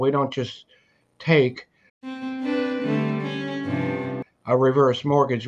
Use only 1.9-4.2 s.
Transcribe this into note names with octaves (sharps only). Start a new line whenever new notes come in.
C4
C4 D4 B4
D3 G3 A3
C#4
G2 C3 F3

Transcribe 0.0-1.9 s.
We don't just take